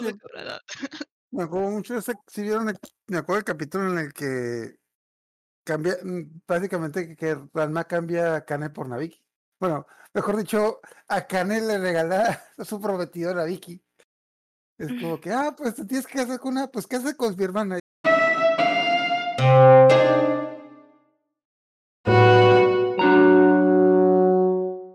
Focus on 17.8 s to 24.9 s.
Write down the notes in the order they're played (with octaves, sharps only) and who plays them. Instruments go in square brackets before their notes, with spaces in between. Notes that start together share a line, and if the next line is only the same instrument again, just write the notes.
[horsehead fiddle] E5
F5
[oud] C3
D4 D#4 G#4
[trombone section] B1 G3 B4 [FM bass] A2 [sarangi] F#4
[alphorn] F#3 [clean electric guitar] D4 F#4 A#5